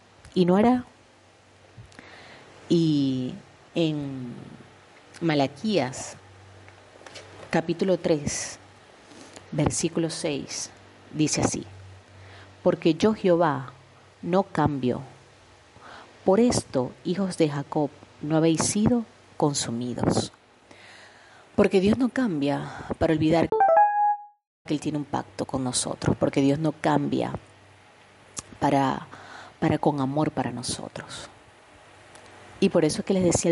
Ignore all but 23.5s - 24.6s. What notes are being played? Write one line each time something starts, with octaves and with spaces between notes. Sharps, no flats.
A4
G5
E5
G#5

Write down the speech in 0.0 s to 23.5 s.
y no hará. Y en Malaquías, capítulo 3, versículo 6, dice así, porque yo Jehová, no cambio. Por esto, hijos de Jacob, no habéis sido consumidos. Porque Dios no cambia para olvidar